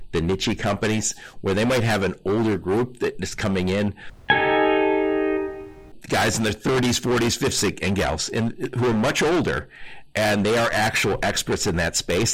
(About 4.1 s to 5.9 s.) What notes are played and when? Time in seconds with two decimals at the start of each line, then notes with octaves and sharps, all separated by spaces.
4.30 D#4 G4 A4 G#5